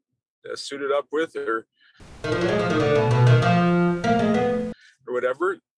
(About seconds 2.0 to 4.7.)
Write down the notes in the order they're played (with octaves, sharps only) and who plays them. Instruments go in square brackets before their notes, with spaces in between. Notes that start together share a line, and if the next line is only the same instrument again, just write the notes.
[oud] D#3
F3
F#3
G#3
F3
D#3
D3
B2
B2
D#3
F3
A#3
G#3
B3